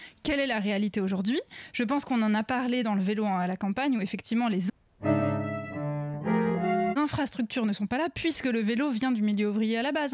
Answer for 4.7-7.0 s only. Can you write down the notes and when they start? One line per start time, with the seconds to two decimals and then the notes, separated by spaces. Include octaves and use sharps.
5.02 G#2 C#3 D4 D#4 E5
5.39 E5
5.73 D3
6.24 F3 A3 G4 G#4 A#4
6.58 G#3 F#4 F5